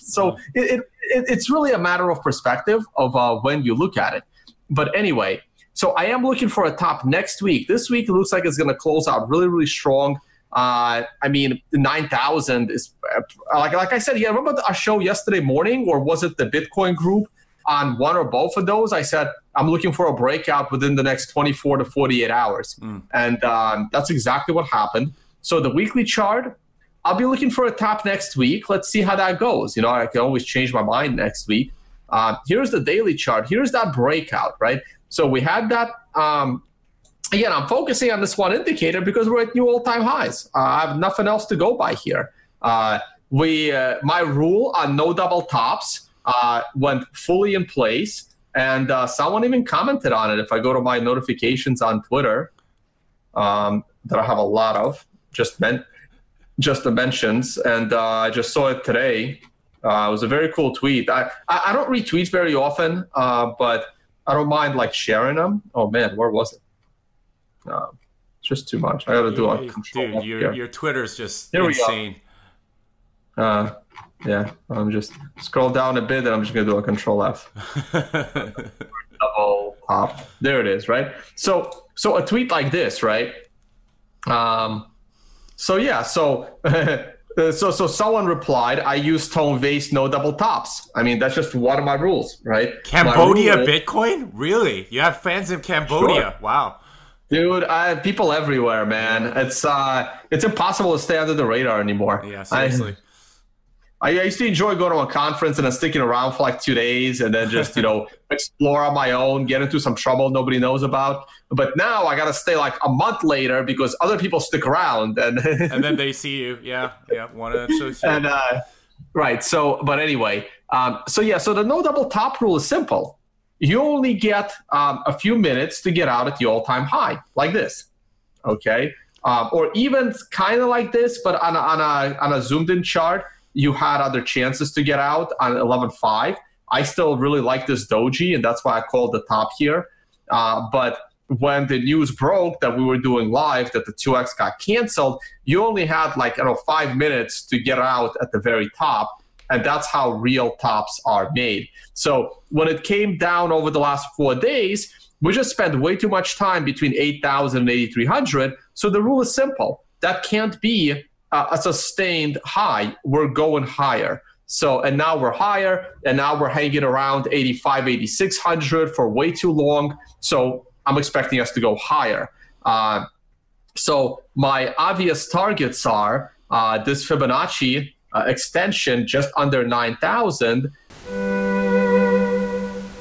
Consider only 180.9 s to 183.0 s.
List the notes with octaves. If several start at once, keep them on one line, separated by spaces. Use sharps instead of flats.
G3 B4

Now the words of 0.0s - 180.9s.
So mm. it, it, it's really a matter of perspective of uh, when you look at it. But anyway, so I am looking for a top next week. This week it looks like it's going to close out really, really strong. Uh, I mean, 9,000 is uh, like like I said. Yeah, remember our show yesterday morning, or was it the Bitcoin group? On one or both of those, I said, I'm looking for a breakout within the next 24 to 48 hours. Mm. And um, that's exactly what happened. So the weekly chart, I'll be looking for a top next week. Let's see how that goes. You know, I can always change my mind next week. Uh, here's the daily chart. Here's that breakout, right? So we had that. Um, again, I'm focusing on this one indicator because we're at new all-time highs. Uh, I have nothing else to go by here. Uh, we, uh, my rule on no double tops uh, went fully in place. And uh, someone even commented on it. If I go to my notifications on Twitter, um, that I have a lot of, just meant just the mentions, and uh, I just saw it today. Uh, it was a very cool tweet. I, I, I don't retweet very often, uh, but I don't mind like sharing them. Oh man, where was it? Uh, just too much. I got to do a control. Dude, your, your Twitter's just Here insane. Uh, yeah, I'm just scroll down a bit and I'm just gonna do a control F. Double top. There it is, right? So so a tweet like this, right? Um so yeah, so so so someone replied, I use Tone Vays, no double tops. I mean that's just one of my rules, right? Cambodia rule Bitcoin? Really? You have fans in Cambodia. Sure. Wow. Dude, I have people everywhere, man. It's uh it's impossible to stay under the radar anymore. Yeah, seriously. I, I, I used to enjoy going to a conference and then sticking around for like two days and then just, you know, explore on my own, get into some trouble nobody knows about. But now I got to stay like a month later because other people stick around and and then they see you. Yeah. Yeah. One of them. And, uh, right. So, but anyway, um, so yeah, so the no double top rule is simple. You only get um, a few minutes to get out at the all time high, like this. Okay. Um, or even kind of like this, but on a, on a, on a zoomed in chart you had other chances to get out on 11.5. I still really like this doji, and that's why I called the top here. Uh, but when the news broke that we were doing live, that the 2x got canceled, you only had like, I don't know, five minutes to get out at the very top. And that's how real tops are made. So when it came down over the last four days, we just spent way too much time between 8,000 and 8,300. So the rule is simple. That can't be uh, a sustained high, we're going higher. So, and now we're higher, and now we're hanging around 85, 8600 for way too long. So, I'm expecting us to go higher. Uh, so, my obvious targets are uh, this Fibonacci uh, extension just under 9000,